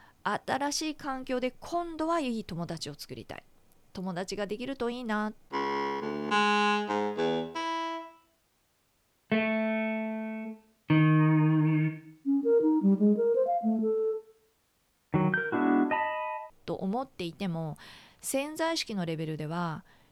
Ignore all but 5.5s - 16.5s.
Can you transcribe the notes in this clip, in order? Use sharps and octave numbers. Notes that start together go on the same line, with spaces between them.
C#2
D2
G#3
G#2
E2
E4
A3
D#3
C#4
A#4
D#4
G3
G#3
A#4
C5
F5
A3
A4
D#3 F#3
A#4 G6
G#3 B3 D4 E4 F#4
D#5 A5 B5